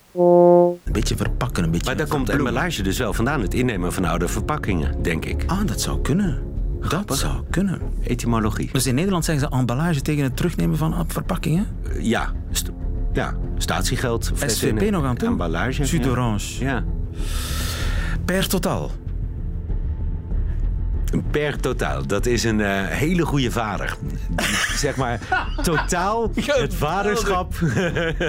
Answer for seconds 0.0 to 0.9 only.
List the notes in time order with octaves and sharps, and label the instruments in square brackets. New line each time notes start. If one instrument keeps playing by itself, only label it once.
[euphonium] F3